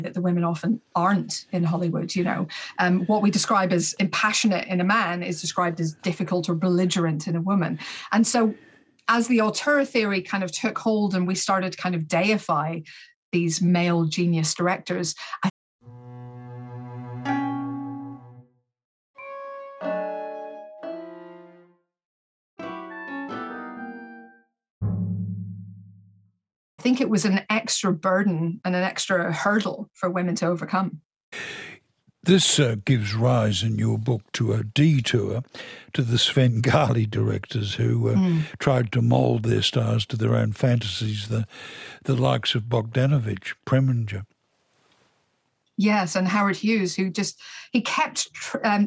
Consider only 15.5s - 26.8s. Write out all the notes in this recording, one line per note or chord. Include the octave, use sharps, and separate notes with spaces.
B2
C#4 G5
C#5 C6 D7
F#3 A3 D4 D#5 G#5
F3 E4
F#3 E4 F#4 G4 B4
A5
C#4
G3 B3 E4 G4 A4 D5
D#4 A#4 F5
A#3 G5
G#2 F3 F#3 G#3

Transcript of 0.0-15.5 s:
that the women often aren't in Hollywood, you know, um, what we describe as impassionate in a man is described as difficult or belligerent in a woman. And so as the auteur theory kind of took hold and we started kind of deify these male genius directors, I